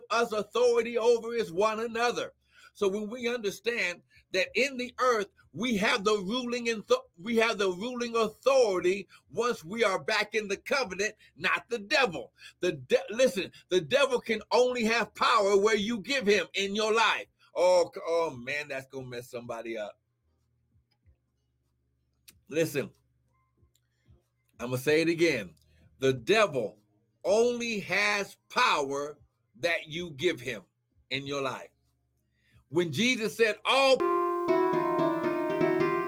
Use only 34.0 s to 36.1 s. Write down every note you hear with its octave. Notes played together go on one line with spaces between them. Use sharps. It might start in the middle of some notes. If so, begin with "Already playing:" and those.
Already playing: F4 G4
E4 F#4
D#4 F4
D4 E4
D#4 F4
G4
E4 F#4
F4 G4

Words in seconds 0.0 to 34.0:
us authority over is one another. So when we understand that in the earth we have the ruling and th- we have the ruling authority once we are back in the covenant, not the devil. The de- listen, the devil can only have power where you give him in your life. Oh, oh man, that's gonna mess somebody up. Listen, I'm gonna say it again. The devil only has power that you give him in your life when Jesus said, All